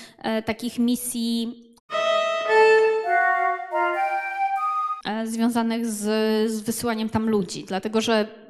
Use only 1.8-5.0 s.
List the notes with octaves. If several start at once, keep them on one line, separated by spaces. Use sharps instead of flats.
D#5 E5
A4 A5
F#4 F5
F4 D#5 A#5
G5
D#6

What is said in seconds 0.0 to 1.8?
e, takich misji